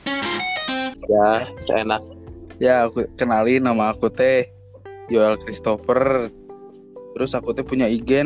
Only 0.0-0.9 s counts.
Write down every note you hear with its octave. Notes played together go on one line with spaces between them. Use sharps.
C#4
G#2 F4
F#5
D#5
C4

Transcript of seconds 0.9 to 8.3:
Ya, seenak. Ya, aku kenalin nama aku teh Yoel Christopher. Terus aku teh punya IG